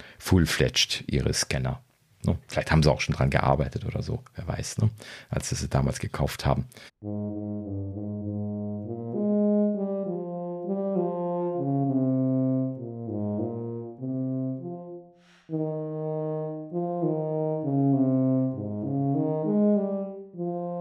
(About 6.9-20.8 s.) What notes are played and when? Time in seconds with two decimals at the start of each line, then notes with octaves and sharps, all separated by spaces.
7.02 G#2
7.32 G#2
7.63 G2
7.94 G#2
8.23 G#2
8.85 A#2
9.14 G#3
9.75 G3
10.06 F3
10.66 G3
10.96 F3
11.57 C#3
11.87 C3
12.78 A#2
13.08 G#2
13.39 A#2
14.00 C3
14.60 F3
15.51 D#3
16.72 F3
17.03 D#3
17.63 C#3
17.93 C3
18.55 G#2
18.85 C#3
19.14 D#3
19.45 G#3
19.76 G3
20.36 F3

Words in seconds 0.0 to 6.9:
full-fledged Iris-Scanner. Ne? Vielleicht haben sie auch schon dran gearbeitet oder so, wer weiß, ne? als sie sie damals gekauft haben.